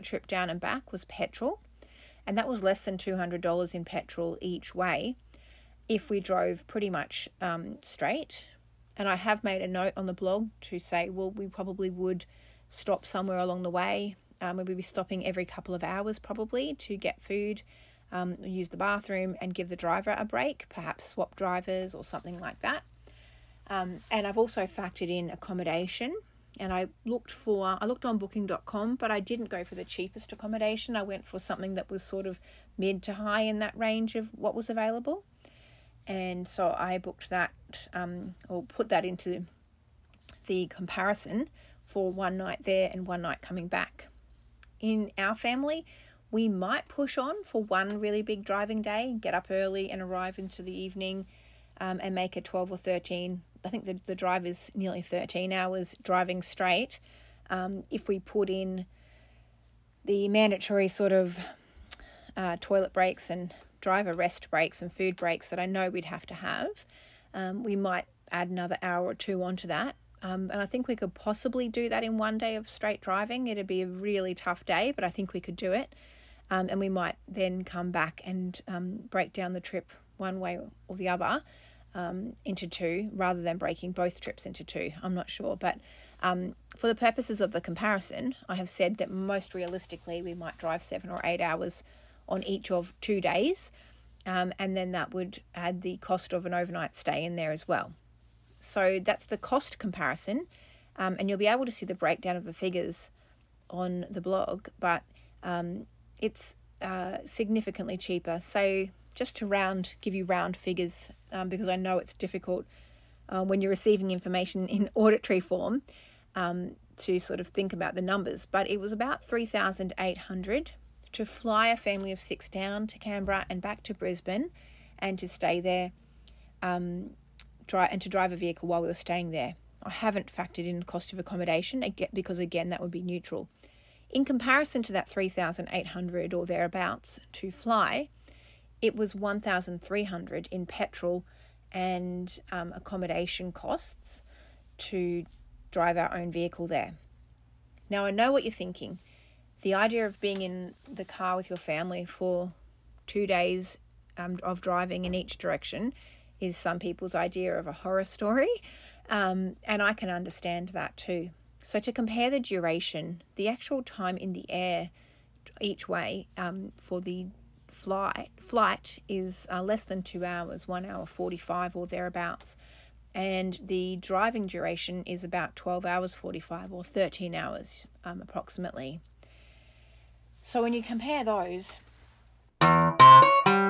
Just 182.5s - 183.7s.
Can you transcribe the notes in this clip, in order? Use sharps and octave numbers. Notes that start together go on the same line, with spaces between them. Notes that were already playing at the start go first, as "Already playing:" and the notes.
E2
C3
C#5
G3